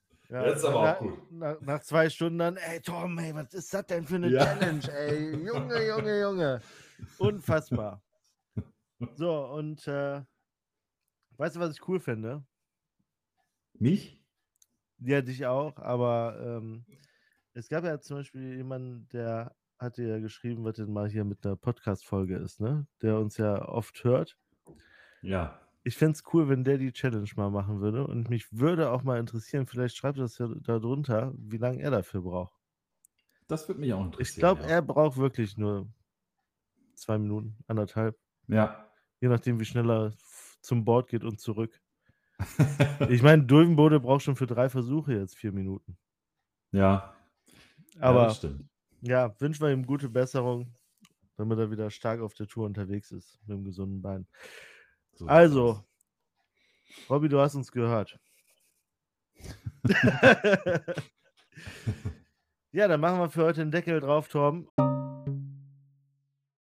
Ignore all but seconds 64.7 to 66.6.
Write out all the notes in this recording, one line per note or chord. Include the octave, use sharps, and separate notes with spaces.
C#3 C4 D5 A#5 D6 D#6
C#3